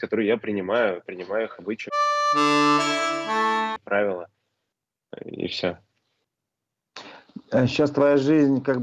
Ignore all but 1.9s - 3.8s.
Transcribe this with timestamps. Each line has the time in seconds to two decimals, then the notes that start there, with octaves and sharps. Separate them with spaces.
1.91 D5
2.35 D3
2.79 E4
3.27 A3